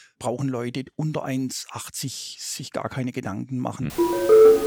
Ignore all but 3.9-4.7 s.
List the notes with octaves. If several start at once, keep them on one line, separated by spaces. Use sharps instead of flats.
F4
C#5
A4
C#4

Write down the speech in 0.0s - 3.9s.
brauchen Leute unter 1,80 sich gar keine Gedanken machen, mhm.